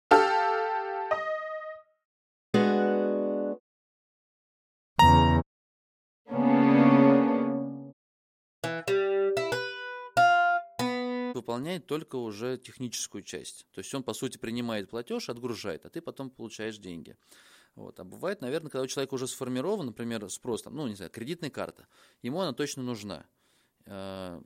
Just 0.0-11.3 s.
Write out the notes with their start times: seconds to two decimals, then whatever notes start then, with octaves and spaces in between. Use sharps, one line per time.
0.11 G4 A4 F5 E6 F6
1.11 D#5
2.54 G#3 B3 D4 F#4
4.99 E2 C#3 A#5
6.32 C#3 A#3 B3 C#4 D4
8.64 E3
8.88 G3
9.37 E4
9.52 B4
10.17 F4
10.79 B3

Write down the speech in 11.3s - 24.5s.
выполняет только уже техническую часть. То есть он, по сути, принимает платеж, отгружает, а ты потом получаешь деньги. Вот. А бывает, наверное, когда у человека уже сформирован, например, спрос, там, ну, не знаю, кредитная карта, ему она точно нужна. Э,